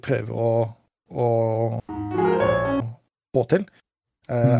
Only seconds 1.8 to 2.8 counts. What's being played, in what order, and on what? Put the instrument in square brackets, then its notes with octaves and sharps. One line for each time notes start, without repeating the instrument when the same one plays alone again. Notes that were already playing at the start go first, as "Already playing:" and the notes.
[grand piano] G#2
F#4
F3 G#3 G#4
A#4
C5
A#1 C#5
C#4